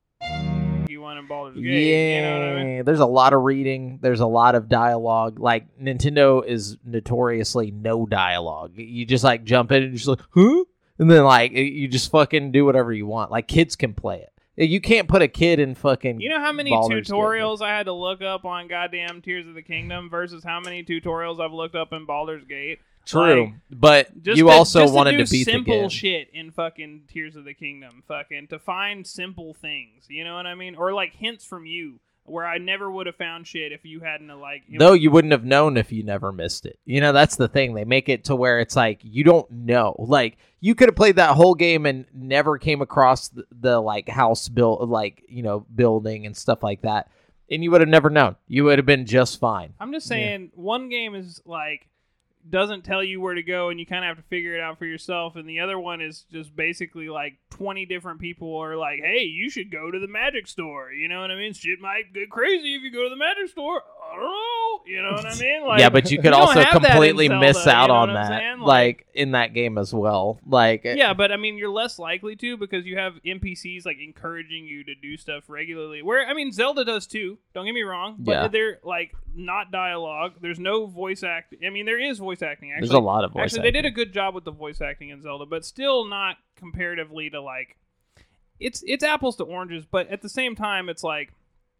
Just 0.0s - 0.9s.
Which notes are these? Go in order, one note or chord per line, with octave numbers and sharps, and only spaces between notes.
D#2 D#3 F#3 F5